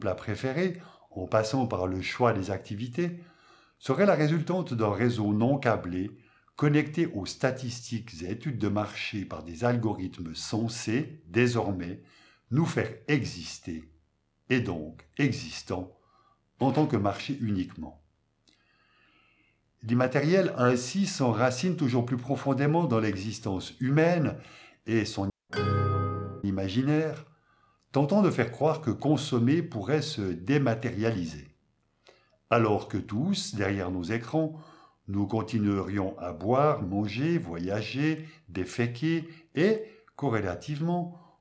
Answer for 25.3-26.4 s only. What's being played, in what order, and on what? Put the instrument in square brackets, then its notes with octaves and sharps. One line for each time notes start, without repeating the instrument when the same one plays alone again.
[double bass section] G2 C3 E3 [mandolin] G#4 G6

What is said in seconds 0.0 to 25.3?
plats préférés, en passant par le choix des activités, serait la résultante d'un réseau non câblé, connecté aux statistiques et études de marché par des algorithmes censés, désormais, nous faire exister, et donc existants, en tant que marché uniquement. L'immatériel ainsi s'enracine toujours plus profondément dans l'existence humaine et son